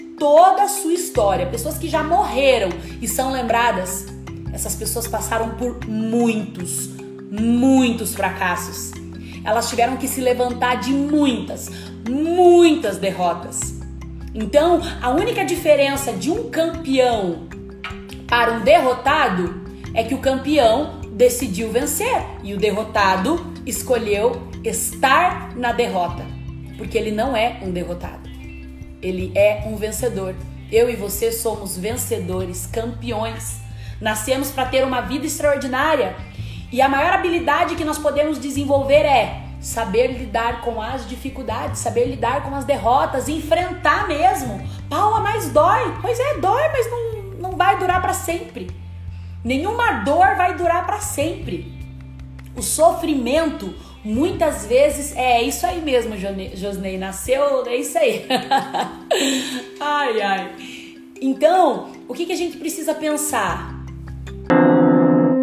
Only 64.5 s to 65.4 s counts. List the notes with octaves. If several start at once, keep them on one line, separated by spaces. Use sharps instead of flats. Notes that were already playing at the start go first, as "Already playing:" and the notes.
Already playing: E2 D3 F3 C4